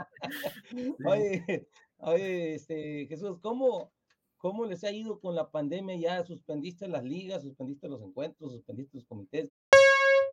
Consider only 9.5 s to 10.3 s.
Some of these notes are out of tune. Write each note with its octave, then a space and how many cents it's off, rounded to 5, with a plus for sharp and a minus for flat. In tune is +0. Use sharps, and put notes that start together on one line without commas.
C#5 -35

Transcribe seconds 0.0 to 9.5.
Oye, oye, este, Jesús, ¿cómo, ¿cómo les ha ido con la pandemia? ¿Ya suspendiste las ligas, suspendiste los encuentros, suspendiste los comités?